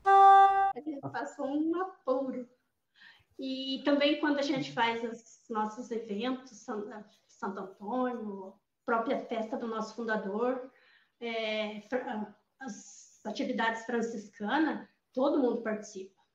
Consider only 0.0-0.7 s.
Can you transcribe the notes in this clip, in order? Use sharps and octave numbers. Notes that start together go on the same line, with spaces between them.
G4